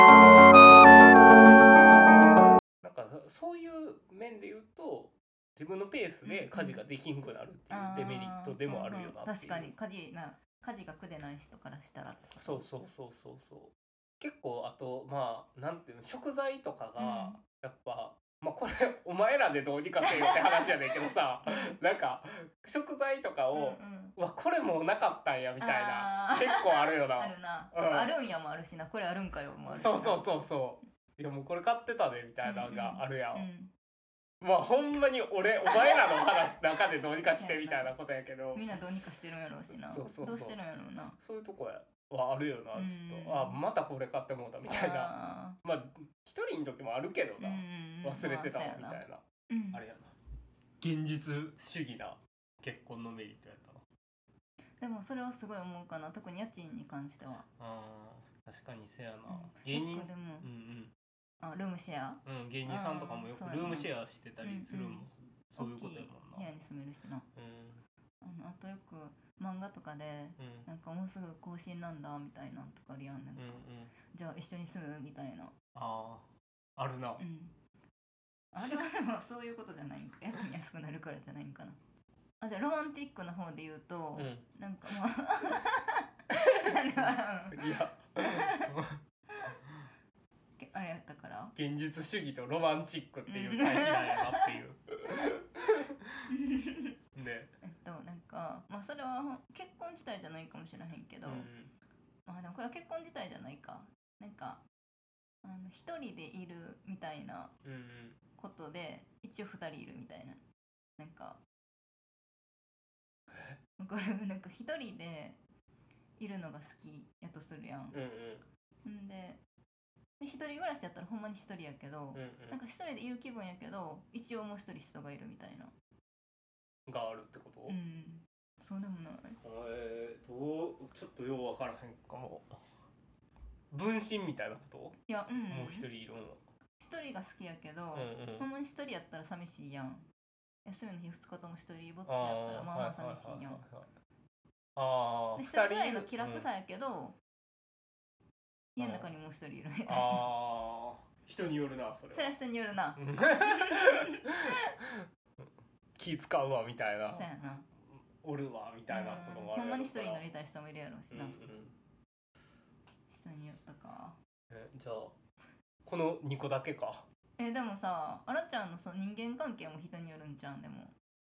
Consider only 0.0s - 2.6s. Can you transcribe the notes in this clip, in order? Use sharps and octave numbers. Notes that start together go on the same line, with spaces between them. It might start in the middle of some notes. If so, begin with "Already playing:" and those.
Already playing: F#3 A3 C6
F#2
F#2
F#2
F#2 D#6
A3
F#2 A5
F#2
A3 G5
A3
A3
A3
D#4
A3
D#4
D#4
F#3